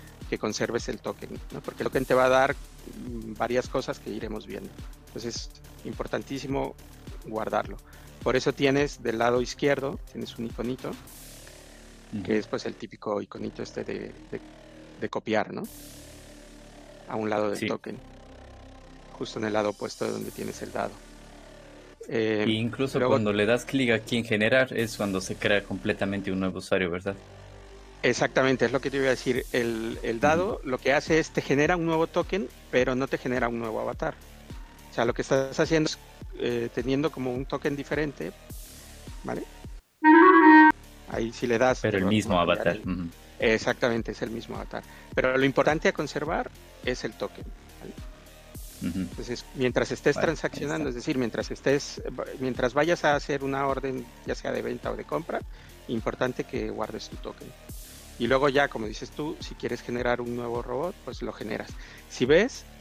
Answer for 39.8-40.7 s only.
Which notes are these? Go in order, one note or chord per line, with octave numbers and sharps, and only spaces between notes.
D#4
E4
F#4
E4
D#4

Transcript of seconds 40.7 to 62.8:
Ahí si le das... Pero el mismo avatar. El, uh -huh. Exactamente, es el mismo avatar. Pero lo importante a conservar es el token. ¿vale? Uh -huh. Entonces, mientras estés vale, transaccionando, es decir, mientras estés, mientras vayas a hacer una orden, ya sea de venta o de compra, importante que guardes tu token. Y luego ya, como dices tú, si quieres generar un nuevo robot, pues lo generas. Si ves,